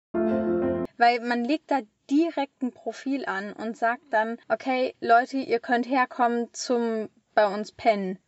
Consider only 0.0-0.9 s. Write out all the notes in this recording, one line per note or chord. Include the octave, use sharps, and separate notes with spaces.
A3 F4
C4
F3
C4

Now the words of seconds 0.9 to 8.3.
Weil man legt da direkt ein Profil an und sagt dann, okay, Leute, ihr könnt herkommen zum bei uns pennen.